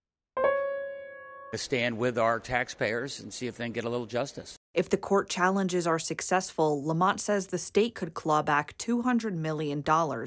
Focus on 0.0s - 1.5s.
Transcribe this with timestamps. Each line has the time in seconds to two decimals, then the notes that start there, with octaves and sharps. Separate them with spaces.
0.37 C5
0.44 C#5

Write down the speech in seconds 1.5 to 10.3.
to stand with our taxpayers and see if they can get a little justice. If the court challenges are successful, Lamont says the state could claw back $200 million.